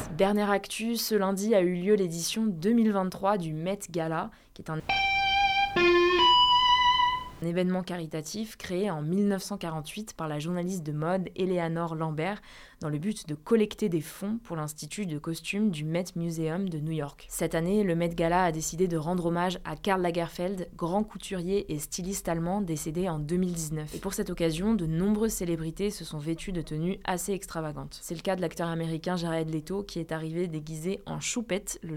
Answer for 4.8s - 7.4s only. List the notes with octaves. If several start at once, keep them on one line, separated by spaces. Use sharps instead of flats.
G5
F4
B5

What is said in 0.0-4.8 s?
Dernière actu, ce lundi a eu lieu l'édition 2023 du Met Gala, qui est un